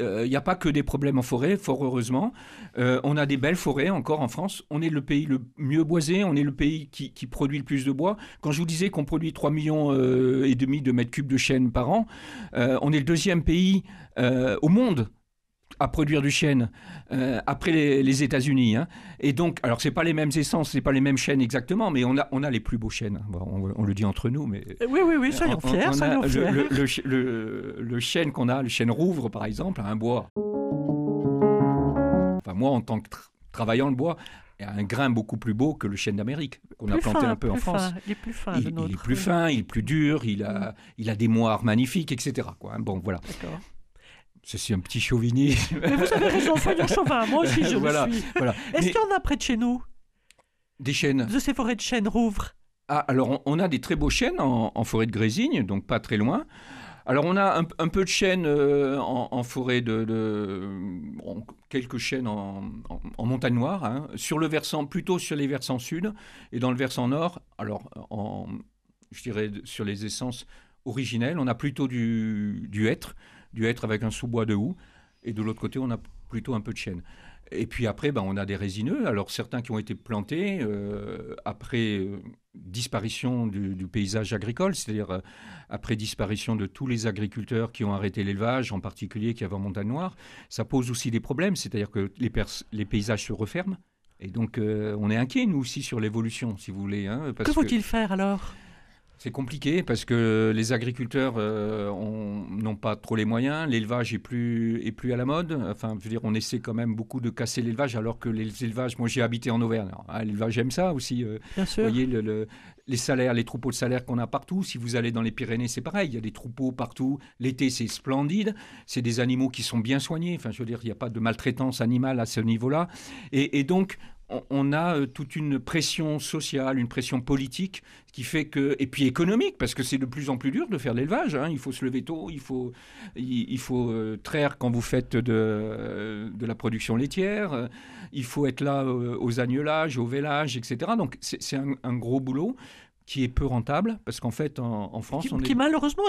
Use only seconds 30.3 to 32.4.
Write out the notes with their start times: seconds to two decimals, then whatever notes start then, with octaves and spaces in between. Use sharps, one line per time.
30.36 G#3
30.54 C#4
30.71 D3
30.89 D3
31.07 G#3
31.24 C#3
31.42 G#3
31.60 C#3
31.77 D2
31.96 C#4
32.13 F#3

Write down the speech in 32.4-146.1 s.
Enfin moi, en tant que tra- travaillant le bois, a un grain beaucoup plus beau que le chêne d'Amérique qu'on a planté fin, un peu en France. fin. Il est plus fin, Il, le il nôtre. est plus fin, il est plus dur, il a, il a des moires magnifiques, etc. Quoi. hein. Bon, voilà. D'accord. Ceci un petit chauvinisme. Mais vous avez raison, soyons chauvin. Moi aussi, je voilà, le suis. voilà. Est-ce qu'il y en a près de chez nous, des chênes. de ces forêts de chênes rouvres Ah, alors on, on a des très beaux chênes en, en forêt de Grésigne, donc pas très loin. Alors on a un, un peu de chênes euh, en, en forêt de, de- bon, quelques chênes en, montagne noire, hein. sur le versant plutôt sur les versants sud et dans le versant nord. Alors je dirais sur les essences originelles, on a plutôt du, du hêtre, du hêtre avec un sous-bois de houx, et de l'autre côté on a plutôt un peu de chêne. Et puis après, ben, on a des résineux. Alors certains qui ont été plantés euh, après euh, disparition du, du paysage agricole, c'est-à-dire euh, après disparition de tous les agriculteurs qui ont arrêté l'élevage, en particulier qui avaient en montagne noire, ça pose aussi des problèmes. C'est-à-dire que les, les paysages se referment. Et donc, on est inquiet, nous aussi, sur l'évolution, si vous voulez. hein, parce Que que- faut-il faire alors? C'est compliqué parce que les agriculteurs euh, ont- n'ont pas trop les moyens, l'élevage est plus, est plus à la mode. Enfin, je veux dire, on essaie quand même beaucoup de casser l'élevage alors que les élevages, moi j'ai habité en Auvergne. Hein, l'élevage, j'aime ça aussi. euh, Bien vous sûr. voyez le- le- les salaires, les troupeaux de salaires qu'on a partout. Si vous allez dans les Pyrénées, c'est pareil. Il y a des troupeaux partout. L'été, c'est splendide. C'est des animaux qui sont bien soignés. Enfin, je veux dire, il n'y a pas de maltraitance animale à ce niveau-là. Et, et donc, on, a euh, toute une pression sociale, une pression politique qui fait que et puis économique parce que c'est de plus en plus dur de faire de l'élevage. hein. Il faut se lever tôt, il faut il, il faut euh, traire quand vous faites de de la production laitière, euh, il faut être là euh, aux agnelages, au vélage, etc. Donc c'est un, un gros boulot qui est peu rentable parce qu'en fait en, en France Qui, on est qui malheureusement